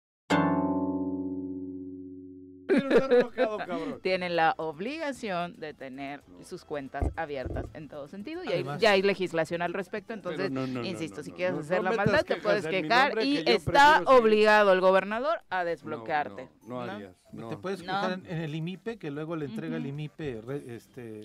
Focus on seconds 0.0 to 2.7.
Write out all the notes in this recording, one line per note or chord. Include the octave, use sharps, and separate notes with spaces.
F#2 E3 D4 C5 C#5 A5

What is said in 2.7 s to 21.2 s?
Bloqueado, cabrón. Tienen la obligación de tener sus cuentas abiertas en todo sentido y hay- ya hay legislación al respecto. Entonces, no, no, no, insisto, no, si quieres no, hacer no la maldad, te puedes quejar y que está obligado el gobernador a desbloquearte. No, no, no ¿no? harías. no. Te puedes quejar en, en el IMIPE, que luego le entrega el IMIPE re- este,